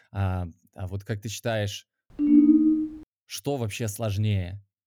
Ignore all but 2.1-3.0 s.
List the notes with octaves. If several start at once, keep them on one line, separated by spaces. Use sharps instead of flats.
D4
A#3
D#4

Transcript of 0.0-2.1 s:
А, а вот как ты считаешь,